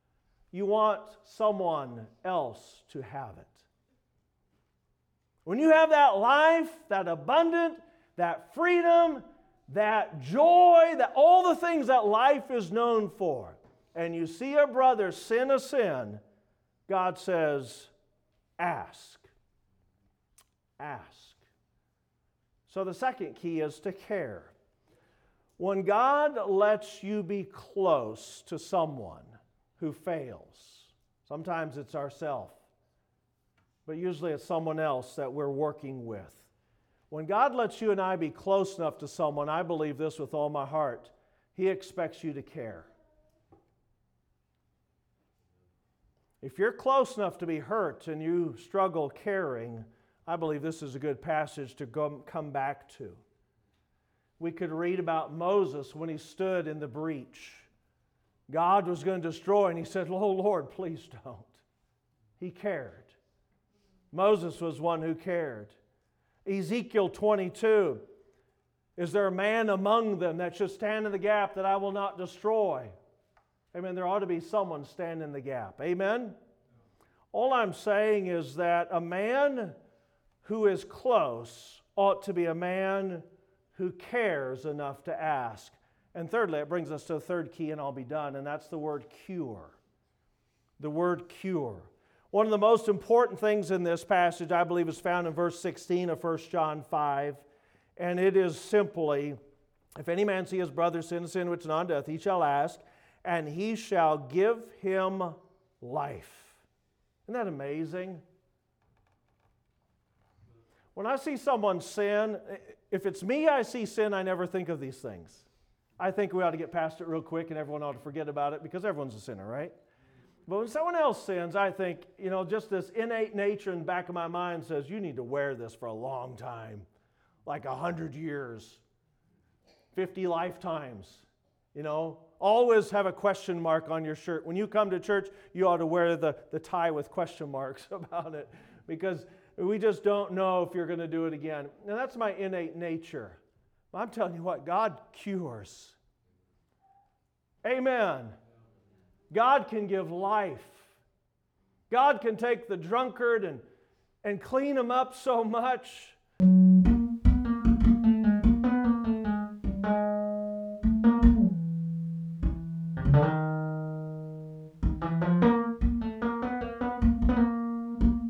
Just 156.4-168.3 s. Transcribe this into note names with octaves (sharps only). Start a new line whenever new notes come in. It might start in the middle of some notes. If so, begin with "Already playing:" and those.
Already playing: F#3
A#3
B3
A#3
A#3
A3
A#3
A3
G#3
A#3
B3
A#3
A3
G#3
G3
G#3
A3
A#3
A#3
E3
E3
C3
C#3
D3
D#3
D#3
E3
F3
A#3
A#3
A3
A#3
B3
A#3
B3
A#3
A#3
B3
A#3
A#3